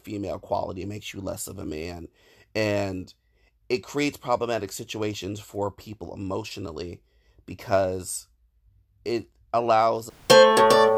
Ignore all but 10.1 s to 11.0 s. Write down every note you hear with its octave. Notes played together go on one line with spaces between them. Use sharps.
A3 C5
A2
D5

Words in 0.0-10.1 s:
female quality makes you less of a man. And it creates problematic situations for people emotionally because it allows